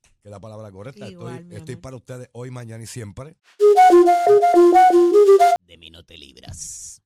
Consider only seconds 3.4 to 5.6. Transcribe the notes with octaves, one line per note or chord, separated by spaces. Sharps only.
G#4
F#5
F4
F5
G#4
F5
F4
F#5
F4
G#4
G4
F5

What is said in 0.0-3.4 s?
que es la palabra correcta. Igual, estoy para ustedes hoy, mañana y siempre.